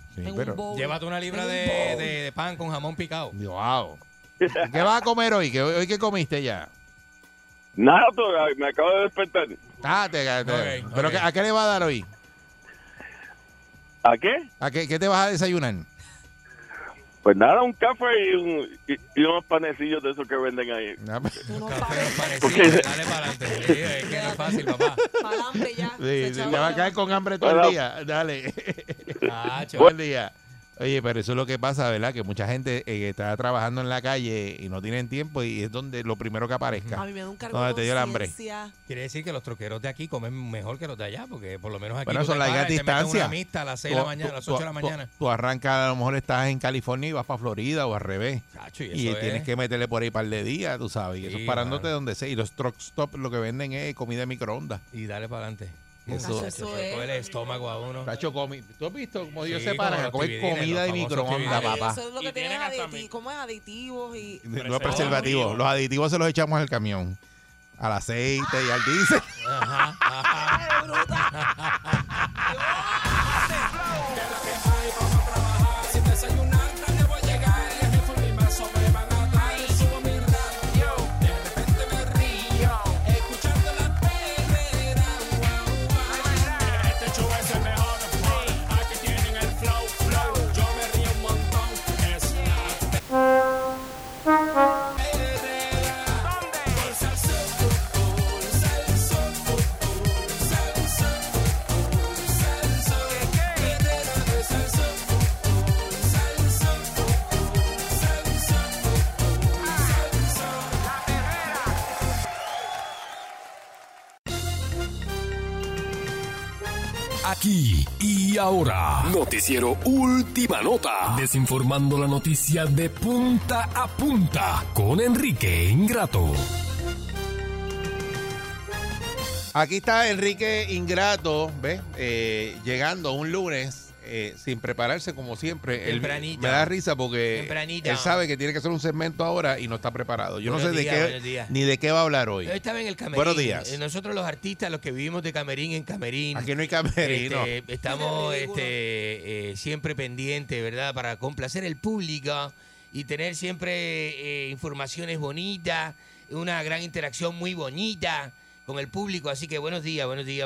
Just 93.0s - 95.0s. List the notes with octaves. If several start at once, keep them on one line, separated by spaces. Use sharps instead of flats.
C4
D#4
C#4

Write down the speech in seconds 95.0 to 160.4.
Aquí y ahora. Noticiero Última Nota. Desinformando la noticia de punta a punta con Enrique Ingrato. Aquí está Enrique Ingrato, ¿ves? Eh, llegando un lunes eh, sin prepararse como siempre. Él me da risa porque Tempranito. él sabe que tiene que hacer un segmento ahora y no está preparado. Yo no sé días, de qué ni de qué va a hablar hoy. Yo estaba en el camerín. Buenos días. Eh, Nosotros los artistas, los que vivimos de camerín en camerín. Aquí no hay camerino. este, estamos este, eh, siempre pendientes, ¿verdad? Para complacer el público y tener siempre eh, informaciones bonitas, una gran interacción muy bonita con el público. Así que buenos días, buenos días